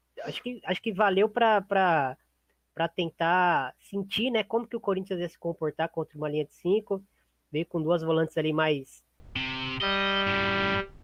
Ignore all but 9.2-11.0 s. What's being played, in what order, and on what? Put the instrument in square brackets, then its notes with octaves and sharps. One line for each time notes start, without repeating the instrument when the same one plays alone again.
[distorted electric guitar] C3
[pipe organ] G3 [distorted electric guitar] D#5
[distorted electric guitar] F#2 A2